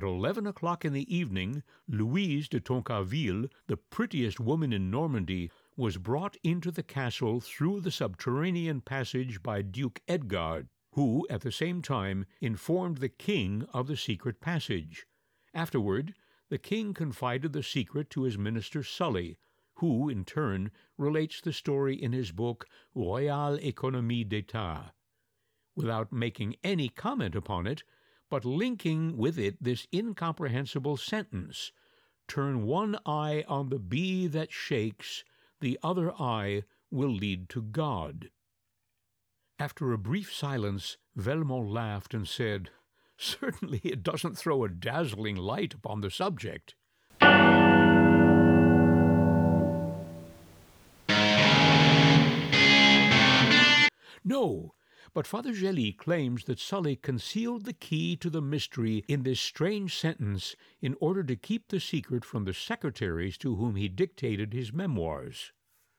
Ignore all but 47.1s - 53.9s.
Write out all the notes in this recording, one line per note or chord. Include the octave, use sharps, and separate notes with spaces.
E2 G2 F#3 D4
G#2
D#2 C#3
C#2 G#4
C3 A3
D4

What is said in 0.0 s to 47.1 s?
eleven o'clock in the evening, Louise de Tancarville, the prettiest woman in Normandy, was brought into the castle through the subterranean passage by Duke Edgard, who, at the same time, informed the king of the secret passage. Afterward, the king confided the secret to his minister Sully, who, in turn, relates the story in his book Royale Économie d'État, without making any comment upon it, but linking with it this incomprehensible sentence Turn one eye on the bee that shakes, the other eye will lead to God. After a brief silence, Velmont laughed and said, Certainly it doesn't throw a dazzling light upon the subject.